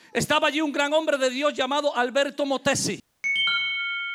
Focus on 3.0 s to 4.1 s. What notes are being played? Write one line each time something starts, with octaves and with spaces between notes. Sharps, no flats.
C#7
G7
F6